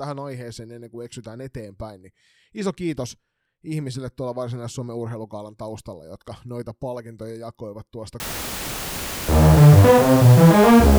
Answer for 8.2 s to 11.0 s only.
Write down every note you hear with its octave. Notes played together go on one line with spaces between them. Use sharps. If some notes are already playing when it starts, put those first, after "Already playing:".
D#2
D3
G2
B3
C3
B2
E3
G#3
A#3
C#2